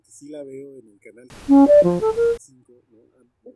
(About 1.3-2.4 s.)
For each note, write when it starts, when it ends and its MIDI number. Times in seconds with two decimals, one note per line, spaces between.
1.48 1.67 61
1.67 1.80 74
1.83 1.99 53
2.01 2.10 69
2.16 2.31 70